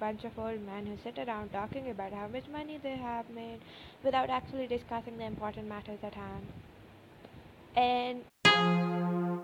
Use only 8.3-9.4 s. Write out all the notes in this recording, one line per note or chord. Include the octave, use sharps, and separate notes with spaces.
F3 G#4